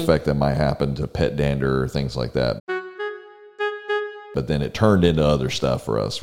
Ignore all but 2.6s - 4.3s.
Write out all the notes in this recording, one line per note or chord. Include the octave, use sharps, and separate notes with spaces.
F#4
G#4
G#4
G#4